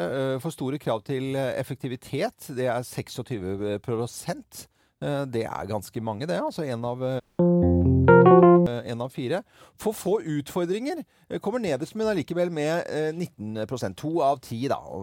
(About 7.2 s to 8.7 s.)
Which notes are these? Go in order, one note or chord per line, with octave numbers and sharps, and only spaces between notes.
F3
F2
C3
F3 A#4
F#4
F3
F4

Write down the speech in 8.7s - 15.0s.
en av fire. For få utfordringer kommer nederst, men allikevel med eh, 19 To av ti, da,